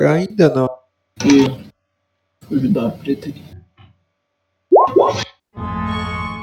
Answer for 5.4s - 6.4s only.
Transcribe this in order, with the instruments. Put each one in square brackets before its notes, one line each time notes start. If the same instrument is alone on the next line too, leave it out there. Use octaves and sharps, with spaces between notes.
[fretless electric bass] G#1 F2 A#2 [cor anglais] G#3 [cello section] A3 A4
[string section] C#6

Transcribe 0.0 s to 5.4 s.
Ainda não. Eu. A preta aqui.